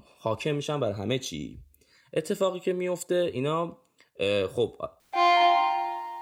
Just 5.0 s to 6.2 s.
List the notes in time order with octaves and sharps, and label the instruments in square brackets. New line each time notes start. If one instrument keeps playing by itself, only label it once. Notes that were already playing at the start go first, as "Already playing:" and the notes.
[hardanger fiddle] F4 [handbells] G5
[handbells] A#5